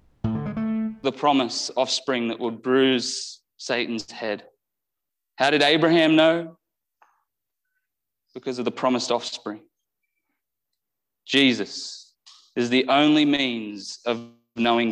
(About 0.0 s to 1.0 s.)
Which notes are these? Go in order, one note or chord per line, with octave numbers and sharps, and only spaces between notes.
A2
D3
G#3
A3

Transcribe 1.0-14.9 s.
the promise offspring that would bruise Satan's head. How did Abraham know? because of the promised offspring. Jesus is the only means of knowing